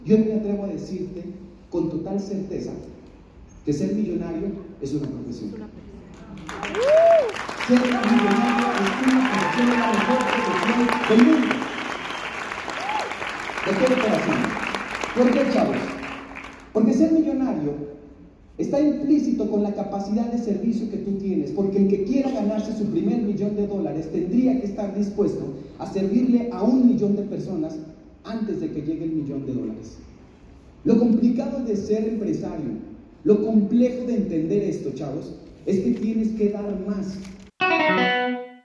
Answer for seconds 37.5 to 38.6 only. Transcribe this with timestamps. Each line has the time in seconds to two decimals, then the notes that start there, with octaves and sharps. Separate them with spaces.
37.61 F#4
37.70 E4
37.79 D#4
37.88 F#3
37.98 B3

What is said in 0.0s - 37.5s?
Yo me atrevo a decirte con total certeza que ser millonario es una profesión. Ser millonario es una profesión de la mejor profesión del mundo. De todo corazón. ¿Por qué, chavos? Porque ser millonario está implícito con la capacidad de servicio que tú tienes, porque el que quiera ganarse su primer millón de dólares tendría que estar dispuesto a servirle a un millón de personas antes de que llegue el millón de dólares. Lo complicado de ser empresario, lo complejo de entender esto, chavos, es que tienes que dar más